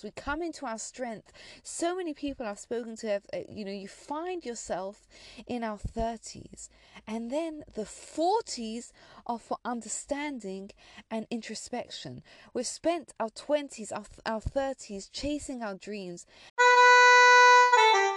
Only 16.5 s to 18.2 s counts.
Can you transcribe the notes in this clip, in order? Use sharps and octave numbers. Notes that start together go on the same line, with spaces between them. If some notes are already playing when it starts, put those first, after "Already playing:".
B4
B4
B4
A4
G4